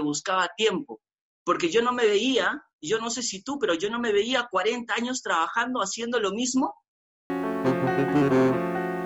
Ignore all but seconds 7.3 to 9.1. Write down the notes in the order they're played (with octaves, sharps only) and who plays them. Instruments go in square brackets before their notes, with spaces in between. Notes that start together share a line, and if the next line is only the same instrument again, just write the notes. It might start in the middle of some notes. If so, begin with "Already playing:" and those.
Already playing: [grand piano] F3 C#4 F#4
A3
[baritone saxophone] C3 [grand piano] F3
[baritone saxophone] C3
[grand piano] F#4
[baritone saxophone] C#3
[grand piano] C#4
[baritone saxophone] D3
C#3
[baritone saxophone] C3 [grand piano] A3
[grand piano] F3
F#4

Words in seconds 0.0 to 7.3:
buscaba tiempo, porque yo no me veía, yo no sé si tú, pero yo no me veía 40 años trabajando haciendo lo mismo